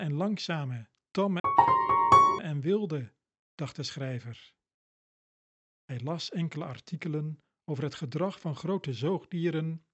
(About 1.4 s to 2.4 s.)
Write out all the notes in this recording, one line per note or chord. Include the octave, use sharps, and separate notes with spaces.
C#6
A#5
C6
C#6
C#6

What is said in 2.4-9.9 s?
en wilde, dacht de schrijver. Hij las enkele artikelen over het gedrag van grote zoogdieren